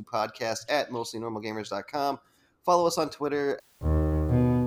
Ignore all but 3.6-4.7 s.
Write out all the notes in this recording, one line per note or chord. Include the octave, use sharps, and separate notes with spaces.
D#2
B2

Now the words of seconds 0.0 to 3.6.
podcast at mostlynormalgamers.com. Follow us on Twitter.